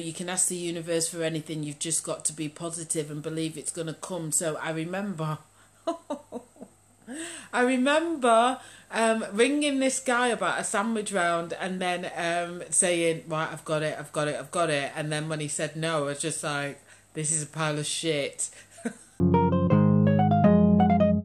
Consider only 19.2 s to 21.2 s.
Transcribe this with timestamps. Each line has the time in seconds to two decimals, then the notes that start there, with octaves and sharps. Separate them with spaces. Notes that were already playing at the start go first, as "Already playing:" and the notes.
Already playing: F#2 C#3 F3
19.34 A#4
19.52 C5
19.70 G#2 D#3 G#3 C5
20.07 C#5
20.19 F#5
20.31 F5
20.44 F#2 F3 G#3 D#5
20.80 F#5
20.90 F5
21.00 D#5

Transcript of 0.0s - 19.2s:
you can ask the universe for anything you've just got to be positive and believe it's going to come. So i remember I remember um, ringing this guy about a sandwich round and then um, saying, Right, I've got it, I've got it, I've got it. And then when he said no, I was just like, This is a pile of shit.